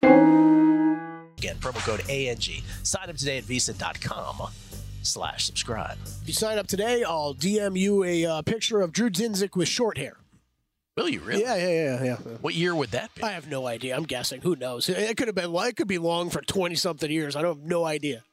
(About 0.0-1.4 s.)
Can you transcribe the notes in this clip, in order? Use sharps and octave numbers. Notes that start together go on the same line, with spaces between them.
E3 C4 C#4 D#4 C7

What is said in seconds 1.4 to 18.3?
Again, promo code ANG. Sign up today at VSIN.com slash subscribe. If you sign up today, I'll DM you a uh, picture of Drew Dinsick with short hair. Will you really? Yeah, yeah, yeah, yeah. What year would that be? I have no idea. I'm guessing. Who knows? It could have been. It could be long for twenty something years. I don't have no idea.